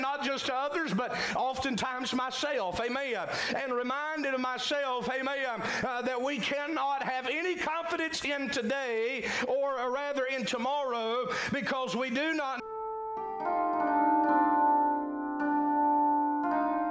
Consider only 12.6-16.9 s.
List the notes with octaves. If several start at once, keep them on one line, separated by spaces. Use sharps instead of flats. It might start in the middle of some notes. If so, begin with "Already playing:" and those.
Already playing: A4
G4
D#4
F4
D#4
D4
D#4
C4 D4
D4
F4
D#4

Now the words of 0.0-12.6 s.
not just to others, but oftentimes myself, amen, and reminded of myself, amen, uh, that we cannot have any confidence in today or rather in tomorrow because we do not